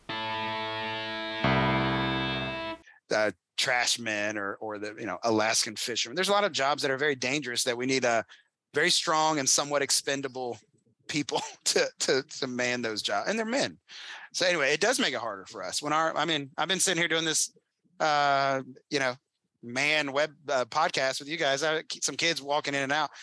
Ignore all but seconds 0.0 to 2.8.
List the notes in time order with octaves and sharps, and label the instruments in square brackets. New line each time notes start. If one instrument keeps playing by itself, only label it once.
[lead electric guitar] E4 A4
[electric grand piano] C2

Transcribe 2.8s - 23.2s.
uh, trash men or or the you know Alaskan fishermen. There's a lot of jobs that are very dangerous that we need a very strong and somewhat expendable people to to to man those jobs, and they're men. So anyway, it does make it harder for us. When our, I mean, I've been sitting here doing this, uh, you know, man web uh, podcast with you guys. I some kids walking in and out.